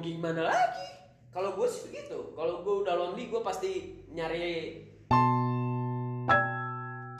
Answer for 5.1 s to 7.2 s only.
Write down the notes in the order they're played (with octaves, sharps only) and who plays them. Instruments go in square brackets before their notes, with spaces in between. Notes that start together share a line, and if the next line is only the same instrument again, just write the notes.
[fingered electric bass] B2 [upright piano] A5 C6
[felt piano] G5 E6 G#6